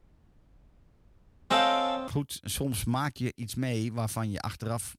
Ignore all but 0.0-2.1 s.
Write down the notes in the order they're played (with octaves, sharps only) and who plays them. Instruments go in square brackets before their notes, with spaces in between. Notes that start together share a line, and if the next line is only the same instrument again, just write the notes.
[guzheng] C4 D#5 G5 [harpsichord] C#4 A4 F5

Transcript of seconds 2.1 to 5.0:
goed, soms maak je iets mee waarvan je achteraf